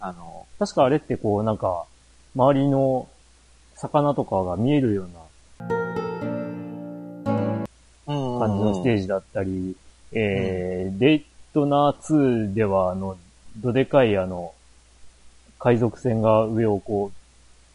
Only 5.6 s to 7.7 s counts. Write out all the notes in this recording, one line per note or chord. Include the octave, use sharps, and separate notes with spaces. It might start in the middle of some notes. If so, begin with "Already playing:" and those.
Already playing: A#2 F3
A#4
A4
A#2 F3 D4
A2 E3 G3 C#4
D4